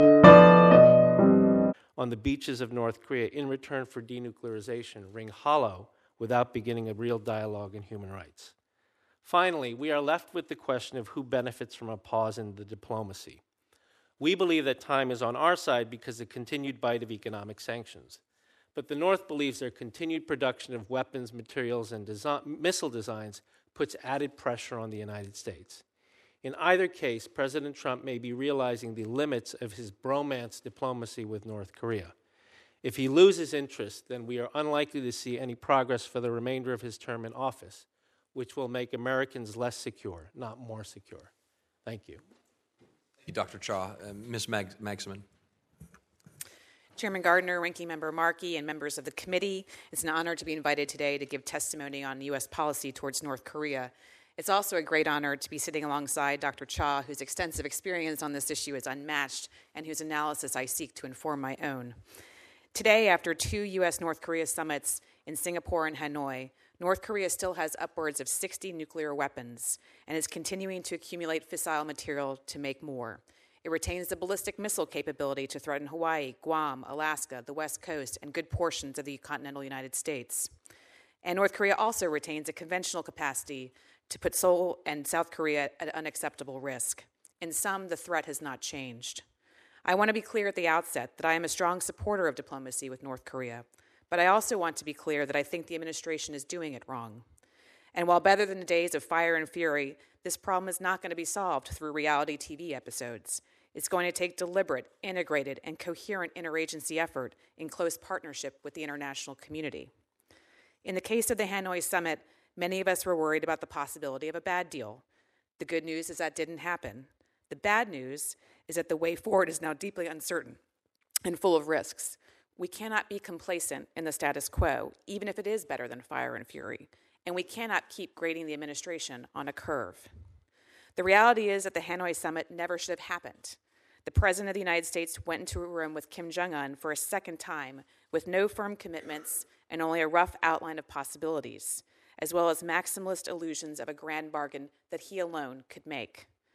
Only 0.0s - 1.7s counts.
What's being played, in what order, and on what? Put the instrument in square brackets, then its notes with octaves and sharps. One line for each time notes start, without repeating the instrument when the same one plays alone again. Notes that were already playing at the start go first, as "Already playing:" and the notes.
Already playing: [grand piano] D3 D#5
F3 B3 D5
B2 D#5
G3 C4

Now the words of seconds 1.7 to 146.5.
on the beaches of North Korea in return for denuclearization ring hollow without beginning a real dialogue in human rights. Finally, we are left with the question of who benefits from a pause in the diplomacy. We believe that time is on our side because of the continued bite of economic sanctions. But the North believes their continued production of weapons, materials, and missile designs puts added pressure on the United States. In either case, President Trump may be realizing the limits of his bromance diplomacy with North Korea. If he loses interest, then we are unlikely to see any progress for the remainder of his term in office, which will make Americans less secure, not more secure. Thank you. Thank you, Dr. Cha. Uh, Ms. Mag- Magsamen. Chairman Gardner, Ranking Member Markey, and members of the committee, it's an honor to be invited today to give testimony on U.S. policy towards North Korea. It's also a great honor to be sitting alongside Dr. Cha, whose extensive experience on this issue is unmatched and whose analysis I seek to inform my own. Today, after two U.S. North Korea summits in Singapore and Hanoi, North Korea still has upwards of 60 nuclear weapons and is continuing to accumulate fissile material to make more. It retains the ballistic missile capability to threaten Hawaii, Guam, Alaska, the West Coast, and good portions of the continental United States. And North Korea also retains a conventional capacity to put Seoul and South Korea at unacceptable risk. In sum, the threat has not changed. I want to be clear at the outset that I am a strong supporter of diplomacy with North Korea, but I also want to be clear that I think the administration is doing it wrong. And while better than the days of fire and fury, this problem is not going to be solved through reality TV episodes. It's going to take deliberate, integrated, and coherent interagency effort in close partnership with the international community. In the case of the Hanoi summit, many of us were worried about the possibility of a bad deal. The good news is that didn't happen. The bad news is that the way forward is now deeply uncertain and full of risks. We cannot be complacent in the status quo, even if it is better than fire and fury, and we cannot keep grading the administration on a curve. The reality is that the Hanoi summit never should have happened. The President of the United States went into a room with Kim Jong un for a second time with no firm commitments and only a rough outline of possibilities, as well as maximalist illusions of a grand bargain that he alone could make.